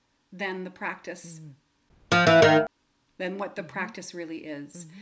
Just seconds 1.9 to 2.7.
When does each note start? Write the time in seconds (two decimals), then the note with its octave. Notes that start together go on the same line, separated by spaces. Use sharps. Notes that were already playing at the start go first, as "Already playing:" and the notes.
2.12 F3
2.27 E3
2.42 D#3